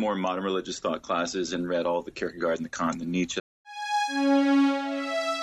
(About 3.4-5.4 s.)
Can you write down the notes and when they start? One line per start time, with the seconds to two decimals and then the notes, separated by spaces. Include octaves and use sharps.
3.65 G#5
4.07 C#4
4.82 E5